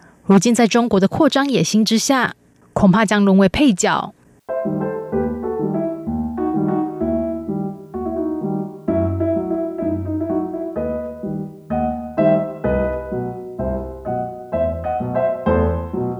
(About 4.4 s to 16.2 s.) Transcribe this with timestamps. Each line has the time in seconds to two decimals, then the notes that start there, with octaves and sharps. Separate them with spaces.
4.49 C5 E5
4.65 D#3 G3
4.80 A4 C5
5.12 D#2 G4 B4
5.43 F#4 A4
5.59 D#3 G3
5.74 E4
6.06 D#2
6.37 D#4 F#4
6.54 D#3 G3
6.68 D#4 F#4
7.00 D#2 E4
7.47 D#3 G3
7.94 D#2 F#4
8.05 E4
8.16 D#4 F#4
8.41 D#3 G3
8.88 F#2 E4
9.20 E4
9.36 F#3
9.50 E4
9.78 E4
9.82 F#2 D#4
10.05 D#4
10.20 E4
10.29 F#3 D#4 F#4
10.53 E4
10.76 D#2 B4 D#5
11.23 D#3 G3
11.70 D#2 D#5 F#5
12.17 D#3 G3 C5 E5
12.64 C2 B4 D#5
13.11 B2 F#3
13.58 C2 C5 E5
14.05 B2 F#3 D#5 F#5
14.52 E2 C5 E5
14.84 D#5 F#5
15.00 B2 F#3
15.15 C5 E5
15.46 E2 A4 C5
15.93 B2 F#3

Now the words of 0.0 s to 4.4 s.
如今在中国的扩张野心之下，恐怕将沦为配角。